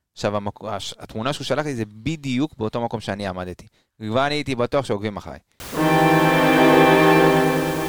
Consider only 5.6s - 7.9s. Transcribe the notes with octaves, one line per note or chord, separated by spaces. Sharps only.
D#3 E3 C4 G4 G5 A5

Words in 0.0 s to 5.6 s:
עכשיו, המק... הש- התמונה שהוא שלח לי זה בדיוק באותו מקום שאני עמדתי. כבר אני הייתי בטוח שעוקבים אחריי.